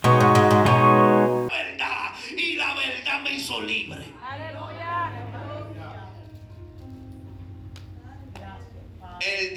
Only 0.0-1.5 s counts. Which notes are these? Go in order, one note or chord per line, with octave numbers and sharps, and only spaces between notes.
B2 G#3 D#4 F#4 C#5
G#2
G#2
G#2
B2 G#3 D#4 F#4 C#5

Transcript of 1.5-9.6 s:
verdad y la verdad me hizo libre. ¡Aleluya! El